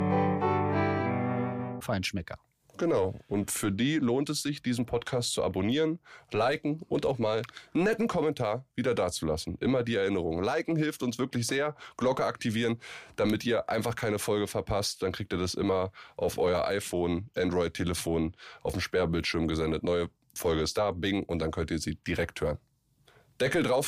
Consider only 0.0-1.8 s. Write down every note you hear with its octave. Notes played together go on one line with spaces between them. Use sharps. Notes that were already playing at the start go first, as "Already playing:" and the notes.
Already playing: G2 D3 F#3
G4 B4
G2 D3 G3 F#4 A4
E4 G4
B2 G3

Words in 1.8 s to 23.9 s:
Feinschmecker. Genau. Und für die lohnt es sich, diesen Podcast zu abonnieren, liken und auch mal einen netten Kommentar wieder dazulassen. Immer die Erinnerung. Liken hilft uns wirklich sehr. Glocke aktivieren, damit ihr einfach keine Folge verpasst. Dann kriegt ihr das immer auf euer iPhone, Android-Telefon, auf dem Sperrbildschirm gesendet. Neue Folge ist da, Bing, und dann könnt ihr sie direkt hören. Deckel drauf,